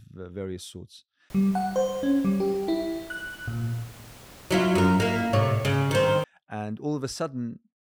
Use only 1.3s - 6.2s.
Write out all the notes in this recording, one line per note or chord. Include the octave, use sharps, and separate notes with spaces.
G3
F#5
C5
C#4
G3
G4
E4
F#6
A#2
F#3 E4 F4
F#2 A#4
A#3 E4
A2 C3 C#5
C#3
D#3 C4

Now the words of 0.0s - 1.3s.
uh, various sorts,